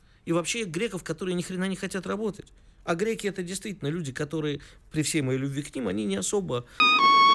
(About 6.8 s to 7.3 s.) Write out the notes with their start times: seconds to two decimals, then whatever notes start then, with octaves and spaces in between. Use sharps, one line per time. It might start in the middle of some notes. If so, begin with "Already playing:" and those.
Already playing: D#6
7.01 C#6